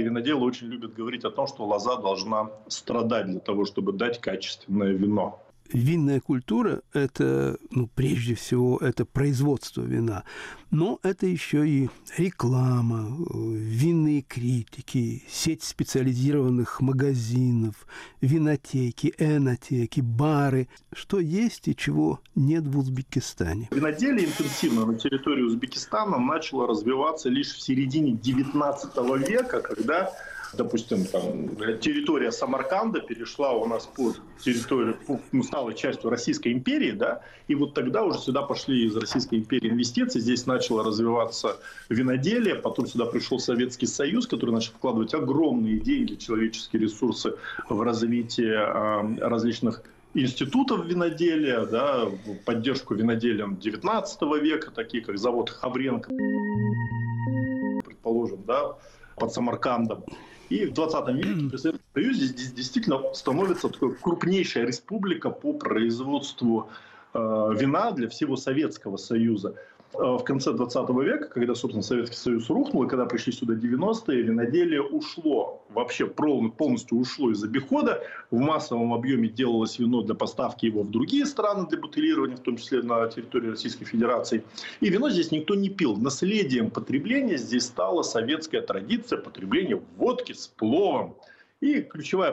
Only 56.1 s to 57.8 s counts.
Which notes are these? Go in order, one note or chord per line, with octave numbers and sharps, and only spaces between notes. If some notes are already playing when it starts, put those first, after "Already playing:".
Already playing: C4
G#3 A#5
A#2
A#2
C4
G#3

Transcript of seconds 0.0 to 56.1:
и виноделы очень любят говорить о том, что лоза должна страдать для того, чтобы дать качественное вино винная культура– это, ну, прежде всего, это производство вина, но это еще и реклама, винные критики, сеть специализированных магазинов, винотеки, энотеки, бары, что есть и чего нет в Узбекистане. Виноделие интенсивно на территории Узбекистана начало развиваться лишь в середине XIX века, когда допустим, там, территория Самарканда перешла у нас под территорию, ну, стала частью Российской империи, да, и вот тогда уже сюда пошли из Российской империи инвестиции, здесь начало развиваться виноделие, потом сюда пришел Советский Союз, который начал вкладывать огромные деньги, человеческие ресурсы в развитие э, различных институтов виноделия, да, поддержку виноделием 19 века, такие как завод Хабренко,